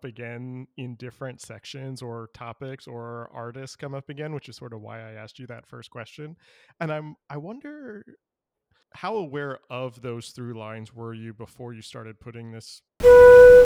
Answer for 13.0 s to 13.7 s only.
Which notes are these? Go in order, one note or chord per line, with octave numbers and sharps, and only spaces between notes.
B4